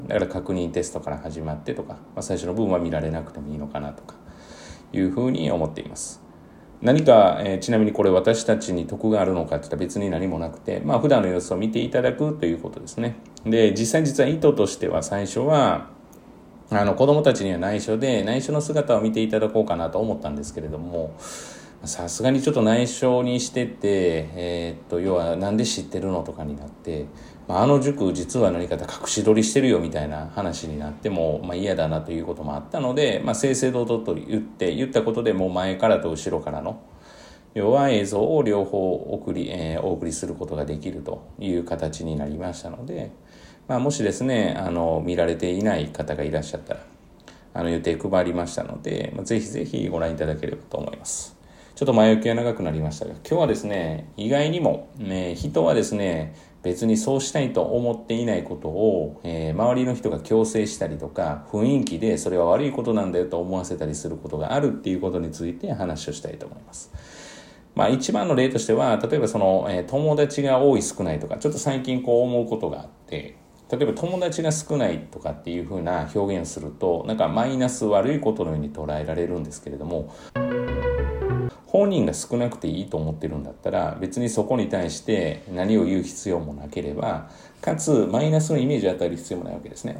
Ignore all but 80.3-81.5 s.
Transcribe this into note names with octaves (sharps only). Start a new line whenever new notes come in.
B2 C#5
B4
C#2 B4
B4
C#2 A4
G4
B2 F#4